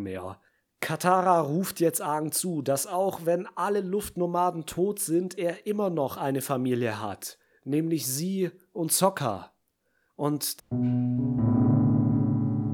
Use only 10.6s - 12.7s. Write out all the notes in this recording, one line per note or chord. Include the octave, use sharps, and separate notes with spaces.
B2
C#3
A2
B2
C#3
D3
C#3